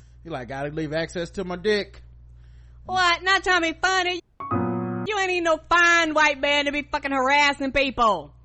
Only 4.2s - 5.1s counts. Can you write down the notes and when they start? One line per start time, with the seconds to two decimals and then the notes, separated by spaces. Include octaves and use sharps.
4.40 C#6
4.51 A#2 F#3 B3 D#6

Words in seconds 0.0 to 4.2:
He like gotta leave access to my dick What? Not trying to be funny.